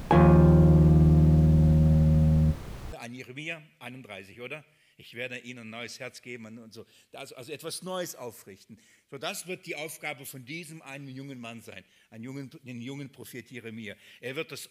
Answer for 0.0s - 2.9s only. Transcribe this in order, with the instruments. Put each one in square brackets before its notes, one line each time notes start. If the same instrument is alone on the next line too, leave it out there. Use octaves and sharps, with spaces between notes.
[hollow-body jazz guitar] D#2 F3 G#5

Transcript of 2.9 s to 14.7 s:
an Jeremia 31, oder? Ich werde ihnen ein neues Herz geben und so. Also, also etwas Neues aufrichten. So, das wird die Aufgabe von diesem einen jungen Mann sein, einen jungen, den jungen Prophet Jeremia. Er wird das